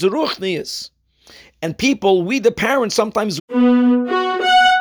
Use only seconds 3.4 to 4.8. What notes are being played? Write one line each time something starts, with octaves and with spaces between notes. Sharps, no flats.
B3
F#4
F#5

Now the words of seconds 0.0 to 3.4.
ruchnius. And people, we the parents, sometimes